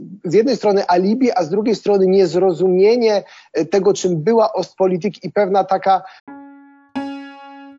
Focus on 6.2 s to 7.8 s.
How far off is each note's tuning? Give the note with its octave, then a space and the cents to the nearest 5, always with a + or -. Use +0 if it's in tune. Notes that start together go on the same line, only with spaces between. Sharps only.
C#4 +15
C#4 +0